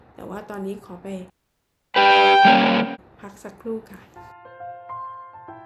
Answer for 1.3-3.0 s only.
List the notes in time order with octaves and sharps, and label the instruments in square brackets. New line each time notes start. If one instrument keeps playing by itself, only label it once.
[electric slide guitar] G4 B4 [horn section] G5
[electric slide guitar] G3 A#3 C#4